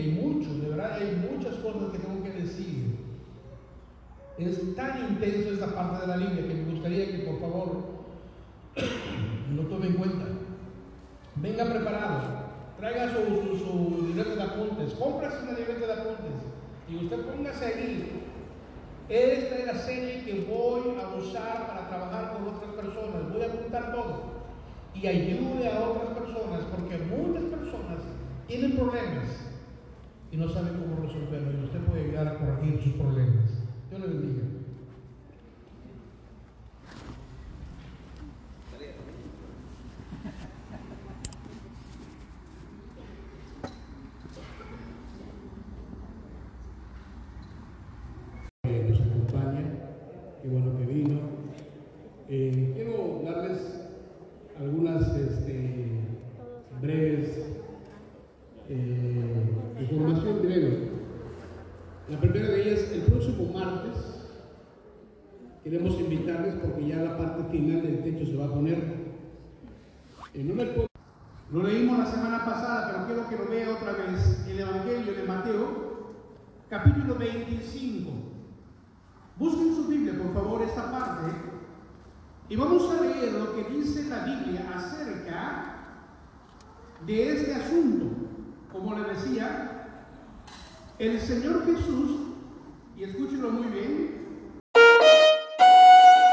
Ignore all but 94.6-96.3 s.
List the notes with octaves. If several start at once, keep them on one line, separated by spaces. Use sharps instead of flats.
A#4
D#5
F#5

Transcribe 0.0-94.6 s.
Hay mucho, de verdad, hay muchas cosas que tengo que decir. Es tan intenso esta parte de la Biblia que me gustaría que por favor lo tome en cuenta. Venga preparado, traiga su, su, libreta de apuntes, cómprase una libreta de apuntes y usted póngase ahí. Esta es la serie que voy a usar para trabajar con otras personas. Voy a apuntar todo y ayude a otras personas porque muchas personas tienen problemas y no saben cómo resolverlo y usted puede ayudar a corregir sus problemas. Dios le bendiga. nos acompaña, qué bueno que vino. Eh, quiero darles algunas este, breves eh, información breve. La primera de ellas, el próximo martes, queremos invitarles porque ya la parte final del techo se va a poner. Eh, no me puedo... Lo leímos la semana pasada, pero quiero que lo vea otra vez. El Evangelio de Mateo, capítulo 25. Busquen su Biblia, por favor, esta parte. Y vamos a leer lo que dice la Biblia acerca de este asunto. Como le decía, el Señor Jesús, y escúchenlo muy bien,